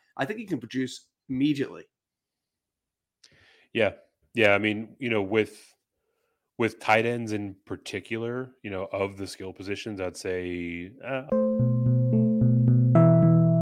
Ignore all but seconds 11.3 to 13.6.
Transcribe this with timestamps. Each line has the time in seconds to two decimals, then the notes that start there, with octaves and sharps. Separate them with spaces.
11.32 A3 C5
11.59 B2
11.86 B2
12.13 A3
12.41 B2
12.68 B2
12.95 E3 E5
13.23 E3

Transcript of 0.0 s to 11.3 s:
I think he can produce immediately. Yeah. Yeah. I mean, you know, with with tight ends in particular, you know, of the skill positions, I'd say uh, I